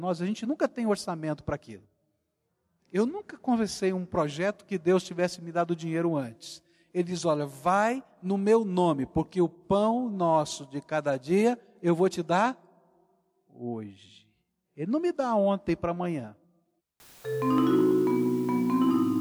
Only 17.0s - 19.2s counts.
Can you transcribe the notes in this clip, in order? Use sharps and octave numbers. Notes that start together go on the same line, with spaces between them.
C3 A4
C4
D#4
E4
F#3 F#4
C3 B3
F#3 B3
C4
E4
A2 D#4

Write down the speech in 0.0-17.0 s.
nós, a gente nunca tem orçamento para aquilo. Eu nunca conversei um projeto que Deus tivesse me dado dinheiro antes. Ele diz: Olha, vai no meu nome, porque o pão nosso de cada dia eu vou te dar hoje. Ele não me dá ontem para amanhã.